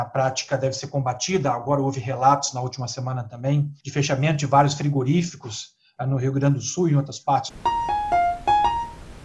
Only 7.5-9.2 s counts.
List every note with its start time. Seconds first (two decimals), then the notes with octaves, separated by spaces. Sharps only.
7.65 A#5
7.89 G#5
8.12 F5
8.48 G#5
8.64 A#5